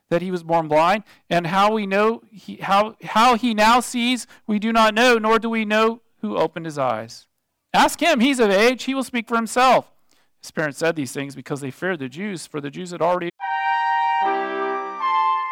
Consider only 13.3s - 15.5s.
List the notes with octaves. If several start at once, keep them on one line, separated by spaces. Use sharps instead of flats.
G5 A#5
G3 C4 E4 G4
A#5 D6
A5 C6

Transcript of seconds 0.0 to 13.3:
that he was born blind, and how we know he, how, how he now sees, we do not know, nor do we know who opened his eyes. Ask him, he's of age, he will speak for himself. His parents said these things because they feared the Jews, for the Jews had already